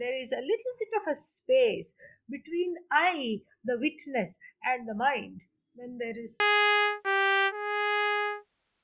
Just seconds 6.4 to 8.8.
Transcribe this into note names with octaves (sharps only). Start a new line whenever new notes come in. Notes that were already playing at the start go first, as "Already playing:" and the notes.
Already playing: G#4
G4
G#4